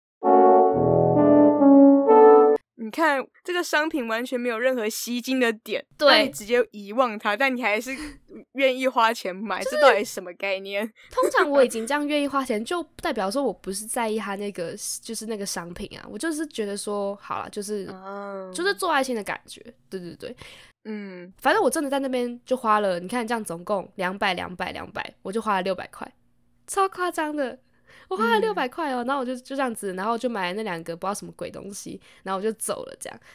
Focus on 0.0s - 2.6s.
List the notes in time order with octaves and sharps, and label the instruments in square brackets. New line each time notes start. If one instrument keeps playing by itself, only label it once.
[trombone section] A3 A#3 C#4 F#4 A4
E2 B2
G#3 A3 D4
C#4
B3 D4 A4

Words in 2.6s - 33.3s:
你看这个商品完全没有任何吸睛的点，对，你直接遗忘它，但你还是愿意花钱买，就是、这到底什么概念？通常我已经这样愿意花钱，就代表说我不是在意它那个，就是那个商品啊，我就是觉得说好了，就是、嗯、就是做爱心的感觉，对对对，嗯，反正我真的在那边就花了，你看这样总共两百两百两百，我就花了六百块，超夸张的。我花了六百块哦，然后我就就这样子，然后就买了那两个不知道什么鬼东西，然后我就走了这样。